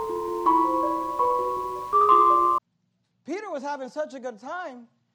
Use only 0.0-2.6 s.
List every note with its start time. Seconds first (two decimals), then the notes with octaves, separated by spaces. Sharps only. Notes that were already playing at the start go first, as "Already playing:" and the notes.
Already playing: A4 A#5 C6
0.09 F4
0.28 F4
0.46 E4 B5 C#6
0.64 C5
0.83 D5
1.02 F4
1.19 B4 B5 C#6
1.39 F#4
1.57 F#4
1.75 D5
1.93 G#4 D6
2.01 D#6
2.09 F4 C6 D6
2.30 D5